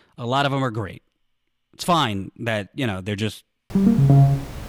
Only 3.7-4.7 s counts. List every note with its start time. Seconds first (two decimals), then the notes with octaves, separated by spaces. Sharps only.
3.75 G3
3.87 A#3
3.98 C#3
4.09 C#3